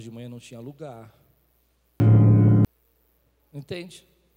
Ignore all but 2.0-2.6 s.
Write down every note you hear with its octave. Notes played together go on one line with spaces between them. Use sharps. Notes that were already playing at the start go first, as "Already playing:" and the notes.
Already playing: A2 D3 F3 G#3 C#4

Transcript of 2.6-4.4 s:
Entende?